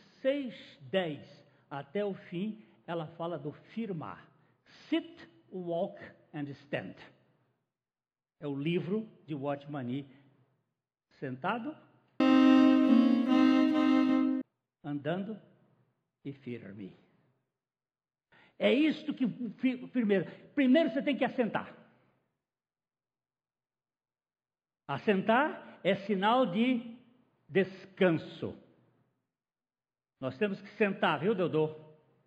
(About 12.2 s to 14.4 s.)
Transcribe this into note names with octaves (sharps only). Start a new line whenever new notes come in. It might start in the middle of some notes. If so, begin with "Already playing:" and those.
Already playing: C4 D#4
A#3 C#4
C4 D#4
C4 D#4